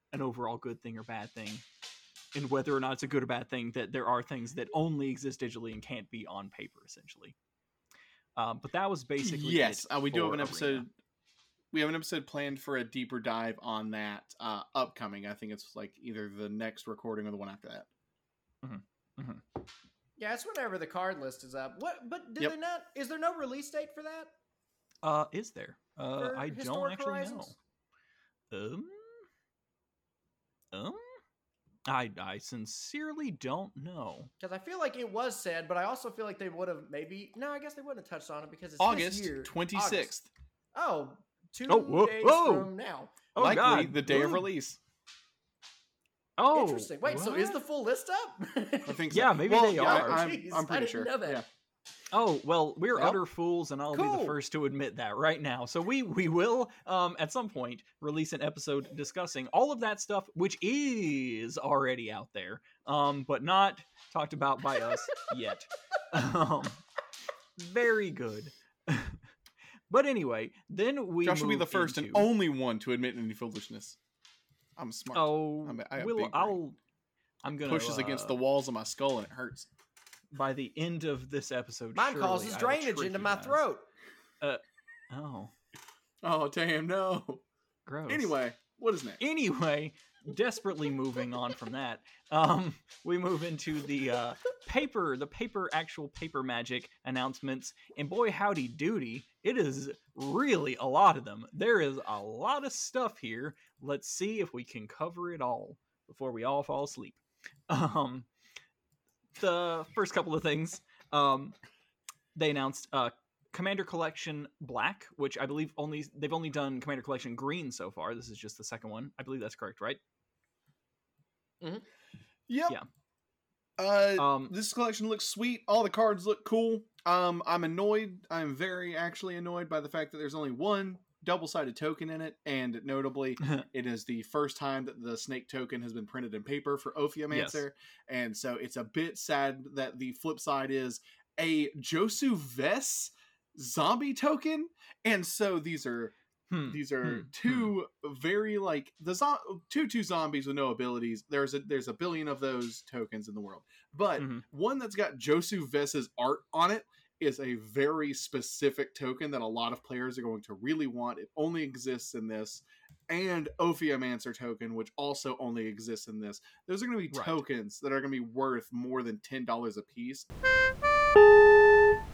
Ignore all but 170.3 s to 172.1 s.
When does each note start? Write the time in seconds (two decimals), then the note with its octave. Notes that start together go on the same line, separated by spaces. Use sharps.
170.44 C5
170.83 D5
171.16 G#4 A5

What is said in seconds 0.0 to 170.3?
an overall good thing or bad thing, and whether or not it's a good or bad thing that there are things that only exist digitally and can't be on paper, essentially. Um, but that was basically yes, uh, we do have an episode. We have an episode planned for a deeper dive on that uh, upcoming. I think it's like either the next recording or the one after that. yeah, it's whenever the card list is up. What? But did Yep. they not? Is there no release date for that? Uh, is there? Uh, I don't actually Horizons? know. Um, um, I I sincerely don't know. Because I feel like it was said, but I also feel like they would have maybe. No, I guess they wouldn't have touched on it because it's this August year. twenty August. sixth, Oh, two Oh, whoa, days whoa. from now. Oh likely God! the day of release. Oh, Interesting. Wait, so is the full list up? I think. Yeah, maybe Well, they yeah, are. I, am Jeez, I'm I pretty didn't sure. know that. Yeah. Oh well, we're Well, utter fools, and I'll be the first to admit that right now. So we we will um at some point release an episode discussing all of that stuff, which is already out there, um, but not talked about by us yet. Um, very good. But anyway, then we Josh will be the first and only one to admit any foolishness. I'm smart. Oh, I'm a- I have will. I'll. I'm gonna Pushes against uh, the walls of my skull and it hurts. by the end of this episode. Mine causes drainage into my guys. throat. Oh, Oh damn no. gross. Anyway, what is next? anyway desperately moving on from that um we move into the uh paper the paper actual paper magic announcements and boy howdy doody it is really a lot of them there is a lot of stuff here let's see if we can cover it all before we all fall asleep um the first couple of things um they announced uh Commander Collection Black, which I believe only they've only done Commander Collection Green so far. This is just the second one. I believe that's correct, right? Yep. Yeah. Uh, Um, this collection looks sweet. All the cards look cool. Um, I'm annoyed. I'm very actually annoyed by the fact that there's only one double sided token in it, and notably, it is the first time that the snake token has been printed in paper for Ophiomancer, and so it's a bit sad that the flip side is a Josu Vess zombie token, and so these are Hmm, these are hmm, two very like the zo- two two zombies with no abilities. There's a there's a billion of those tokens in the world, but Mhm. one that's got Josu Vess's art on it is a very specific token that a lot of players are going to really want. It only exists in this, and Ophiomancer token, which also only exists in this. Those are going to be Right. tokens that are going to be worth more than ten dollars a piece.